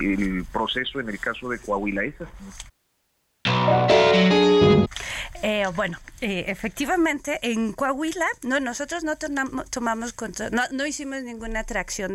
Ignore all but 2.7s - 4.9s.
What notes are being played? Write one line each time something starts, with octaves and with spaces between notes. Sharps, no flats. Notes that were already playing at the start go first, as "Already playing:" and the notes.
B1
D5 F#5
F#4 A4 D5 E5 F5
F#3
D4 G#4
G#1 D2 G2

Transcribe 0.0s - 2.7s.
proceso en el caso de Coahuila. ¿Es